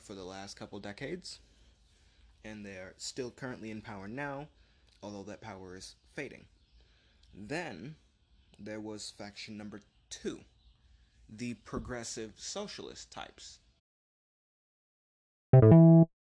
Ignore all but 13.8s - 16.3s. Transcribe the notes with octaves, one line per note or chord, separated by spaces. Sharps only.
C3
A2
E3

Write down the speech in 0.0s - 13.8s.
for the last couple decades, and they're still currently in power now, although that power is fading. Then there was faction number two, the progressive socialist types